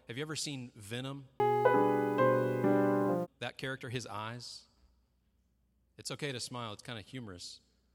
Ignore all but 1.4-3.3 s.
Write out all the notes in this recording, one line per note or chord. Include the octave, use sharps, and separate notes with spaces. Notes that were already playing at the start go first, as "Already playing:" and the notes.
Already playing: B2 G#4
B4
G3 D4 G#4
B2 C5
G3 D4
F3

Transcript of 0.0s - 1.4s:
Have you ever seen Venom?